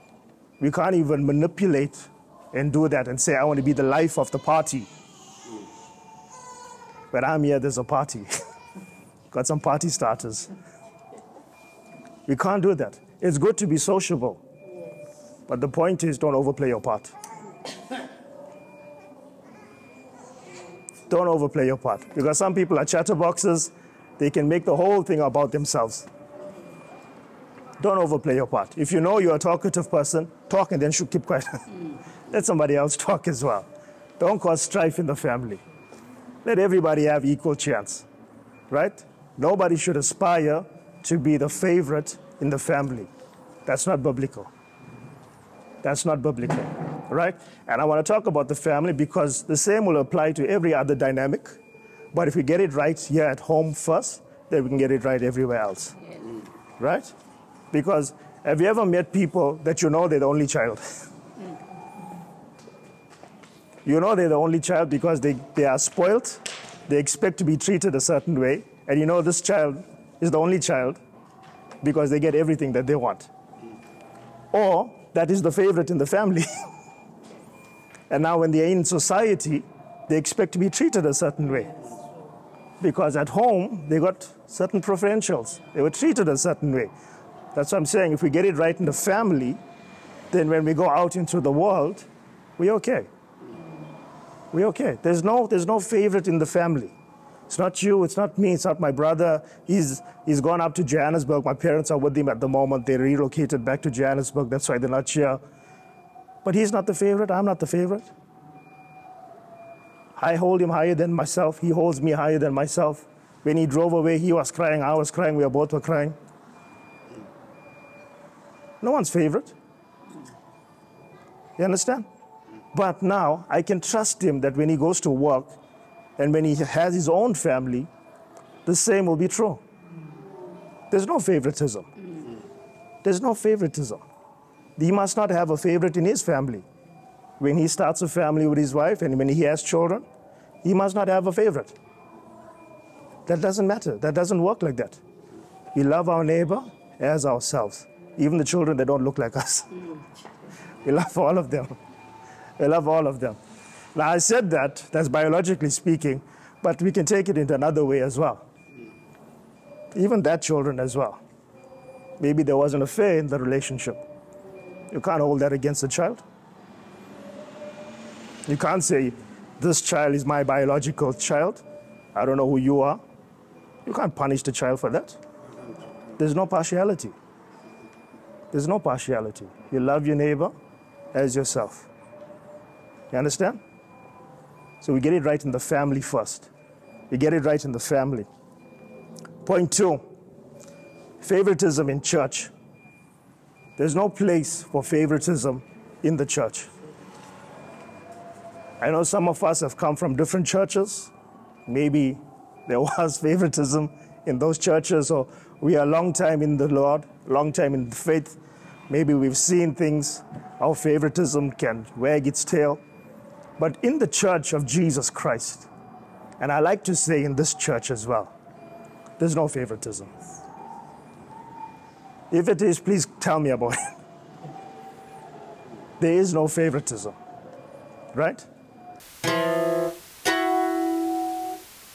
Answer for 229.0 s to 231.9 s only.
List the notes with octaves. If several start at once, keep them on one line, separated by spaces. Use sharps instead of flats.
E3 F3
E4 F#4 F#5